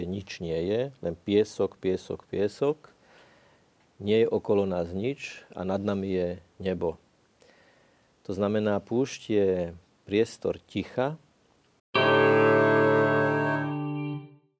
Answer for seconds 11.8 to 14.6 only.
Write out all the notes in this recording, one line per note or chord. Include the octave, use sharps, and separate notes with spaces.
A2 D3 D#4 E4 G4 C#5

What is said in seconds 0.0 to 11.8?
nič nie je, len piesok, piesok, piesok. Nie je okolo nás nič a nad nami je nebo. To znamená, púšť je priestor ticha,